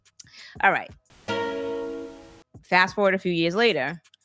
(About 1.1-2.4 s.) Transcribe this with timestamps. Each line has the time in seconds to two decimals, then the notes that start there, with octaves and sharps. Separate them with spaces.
1.28 C#4 E4 A#4